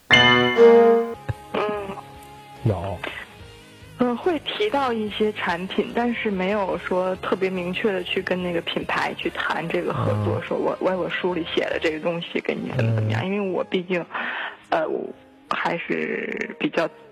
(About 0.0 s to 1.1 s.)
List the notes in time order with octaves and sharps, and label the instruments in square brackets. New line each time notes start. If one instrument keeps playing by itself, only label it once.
[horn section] B2 [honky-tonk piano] A6 C7 F#7
[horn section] G#3 A#3 [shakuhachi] A#4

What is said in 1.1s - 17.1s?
嗯有，嗯，会提到一些产品，但是没有说特别明确的去跟那个品牌去谈这个合作，哦说我我我书里写的这个东西给你怎么怎么样，因为我毕竟，呃，我还是比较